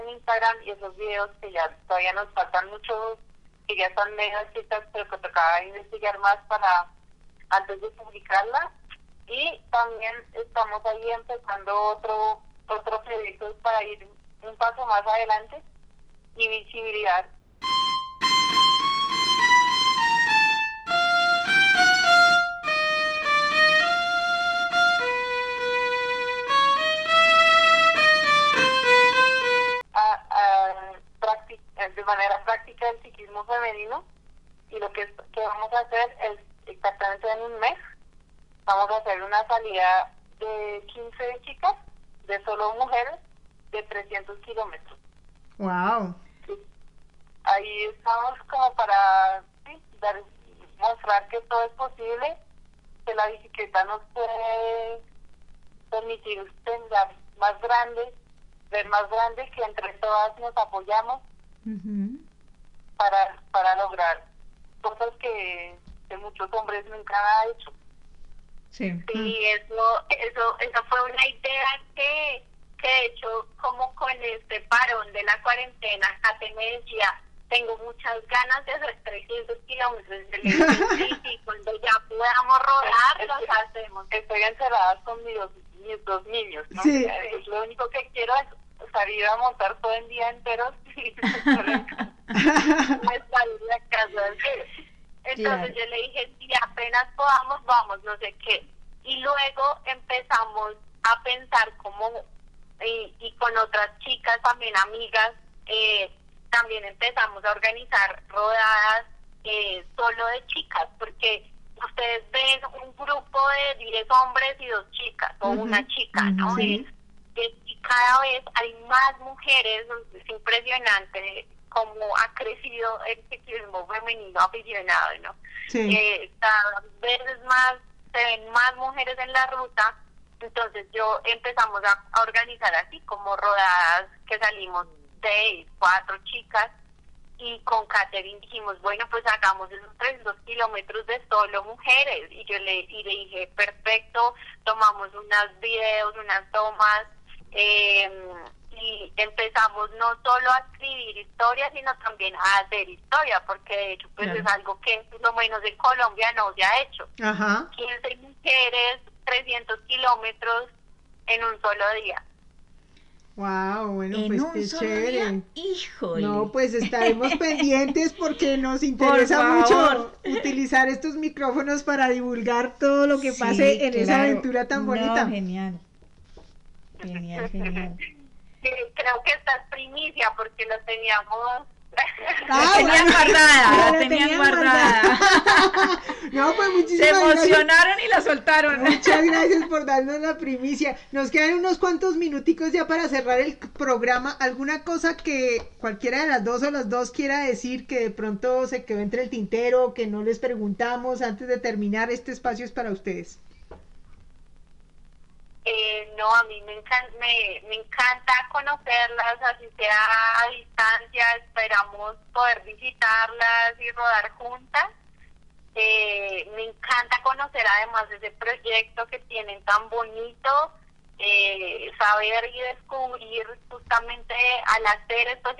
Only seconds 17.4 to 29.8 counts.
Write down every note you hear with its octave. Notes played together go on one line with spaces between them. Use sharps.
C6
C6
C6
C#6
C6
B5
C6
A#5
A5
F5
G5
F#5
F5
D#5
D5
D#5
F5
F5
B4
B4
C#5
D#5
E5
D#5
D5
C5
B4
C5
B4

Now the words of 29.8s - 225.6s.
a, a prácti- de manera práctica el ciclismo femenino y lo que, que vamos a hacer es exactamente en un mes vamos a hacer una salida de 15 chicas de solo mujeres de 300 kilómetros Wow. ahí estamos como para sí, dar, mostrar que todo es posible que la bicicleta nos puede permitir pensar más grande ver más grande que entre todas nos apoyamos Ujú. para para lograr cosas que, que muchos hombres nunca han hecho Sí. Sí, eso, eso, esa fue una idea que, que de hecho, como con este parón de la cuarentena, Kate me decía, tengo muchas ganas de hacer 300 kilómetros de bici y cuando ya podamos rodar, los hacemos. estoy encerrada con mis dos, mis dos niños, ¿no? Sí. Es lo único que quiero es salir a montar todo el día entero estar en la casa. Entonces yo le dije, si apenas podamos, vamos, no sé qué. Y luego empezamos a pensar cómo, y, y con otras chicas también amigas, eh, también empezamos a organizar rodadas eh, solo de chicas, porque ustedes ven un grupo de 10 hombres y dos chicas, o una chica, ¿no? y cada vez hay más mujeres, es impresionante cómo ha crecido el ciclismo femenino aficionado, ¿no? Eh, cada vez más, se ven más mujeres en la ruta, entonces yo empezamos a, organizar así como rodadas que salimos de cuatro chicas y con Catherine dijimos, bueno, pues hagamos esos 300 kilómetros de solo mujeres. Y yo le, y le dije, perfecto, tomamos unos videos, unas tomas, eh, y empezamos no solo a escribir historias, sino también a hacer historia, porque de hecho pues es algo que por lo menos en Colombia no se ha hecho. Ajá. 15 mujeres, 300 kilómetros en un solo día. Wow, bueno, pues qué chévere. Híjole. No, pues estaremos pendientes porque nos interesa mucho utilizar estos micrófonos para divulgar todo lo que pase en esa aventura tan bonita. Genial. Genial, genial. creo que esta es primicia porque lo teníamos la tenían guardada, la tenían guardada. no, pues muchísimas Se emocionaron y la soltaron. Muchas gracias por darnos la primicia. Nos quedan unos cuantos minuticos ya para cerrar el programa. ¿Alguna cosa que cualquiera de las dos o las dos quiera decir que de pronto se quedó entre el tintero, que no les preguntamos antes de terminar? Este espacio es para ustedes. Eh, no, a mí me encanta, me, me encanta conocerlas, así sea a distancia, esperamos poder visitarlas y rodar juntas. Eh, me encanta conocer además de ese proyecto que tienen tan bonito, eh, saber y descubrir justamente al hacer estas